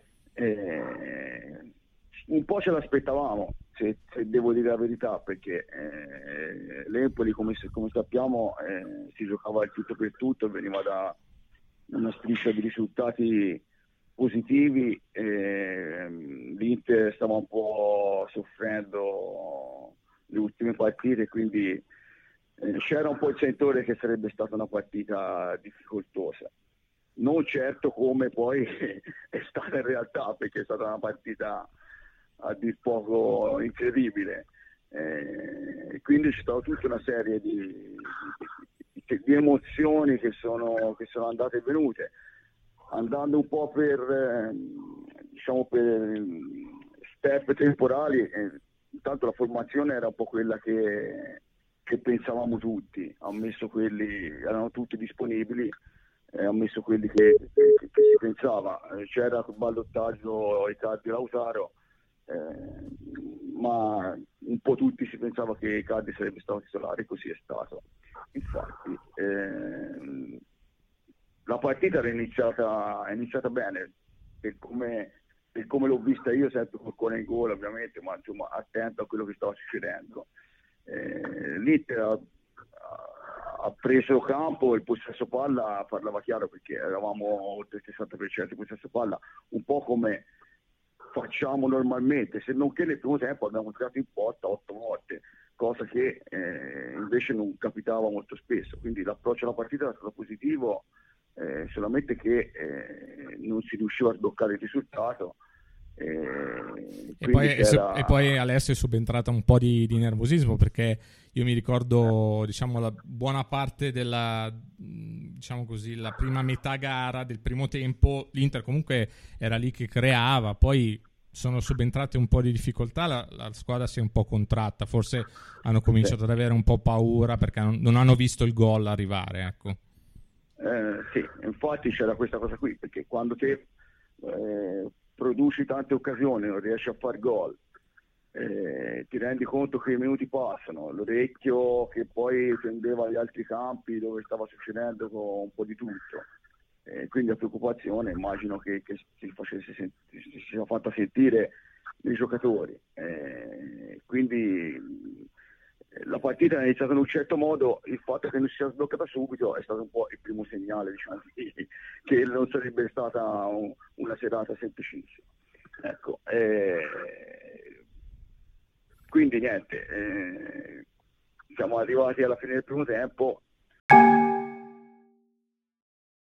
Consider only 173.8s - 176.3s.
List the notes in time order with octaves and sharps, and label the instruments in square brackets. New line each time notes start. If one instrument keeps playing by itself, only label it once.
[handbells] A#3 G4 G5 G#5 G#6 C#7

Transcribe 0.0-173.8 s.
Eh, un po' ce l'aspettavamo, se, se, devo dire la verità, perché eh, l'Empoli, come, come sappiamo, eh, si giocava il tutto per tutto, veniva da, una striscia di risultati positivi. Eh, L'Inter stava un po' soffrendo le ultime partite, quindi eh, c'era un po' il sentore che sarebbe stata una partita difficoltosa. Non certo come poi è stata in realtà, perché è stata una partita a dir poco incredibile. Eh, quindi c'è stata tutta una serie di, di emozioni che sono, che sono andate e venute. Andando un po' per, eh, diciamo per step temporali, eh, intanto la formazione era un po' quella che, che pensavamo tutti, ammesso quelli, erano tutti disponibili, eh, ammesso quelli che, che, che si pensava. Eh, c'era il ballottaggio Icardi Lautaro, eh, ma un po' tutti si pensava che Icardi sarebbe stato titolare, così è stato. Infatti, ehm, la partita era iniziata, è iniziata bene, per come, per come, l'ho vista io, sempre col in gola ovviamente, ma insomma attento a quello che stava succedendo. Eh, L'Inter ha, ha, preso campo, il possesso palla parlava chiaro perché eravamo oltre il 60% di possesso palla, un po' come facciamo normalmente, se non che nel primo tempo abbiamo tirato in porta otto volte, cosa che eh, invece non capitava molto spesso. Quindi l'approccio alla partita era stato positivo, eh, solamente che eh, non si riusciva a sbloccare il risultato. Eh, e poi, c'era... e, poi, Alessio è subentrata un po' di, di, nervosismo perché io mi ricordo diciamo la buona parte della diciamo così la prima metà gara del primo tempo l'Inter comunque era lì che creava poi sono subentrate un po' di difficoltà, la, la, squadra si è un po' contratta, forse hanno cominciato ad avere un po' paura perché non, non hanno visto il gol arrivare. Ecco. Eh, sì, infatti c'era questa cosa qui, perché quando te eh, produci tante occasioni, non riesci a fare gol, eh, ti rendi conto che i minuti passano, l'orecchio che poi tendeva agli altri campi dove stava succedendo un po' di tutto. Eh, quindi la preoccupazione immagino che, che si, si, si sia fatta sentire nei giocatori. Eh, quindi la partita è iniziata in un certo modo, il fatto che non si sia sbloccata subito è stato un po' il primo segnale diciamo, che non sarebbe stata un, una serata semplicissima. Ecco, eh, quindi niente, eh, siamo arrivati alla fine del primo tempo